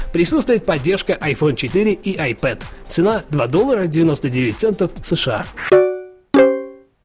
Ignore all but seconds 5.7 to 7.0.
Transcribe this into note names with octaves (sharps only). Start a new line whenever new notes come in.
F#4 D5
C#4 G4 C5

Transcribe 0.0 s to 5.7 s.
Присутствует поддержка iPhone 4 и iPad. Цена 2 доллара 99 центов США.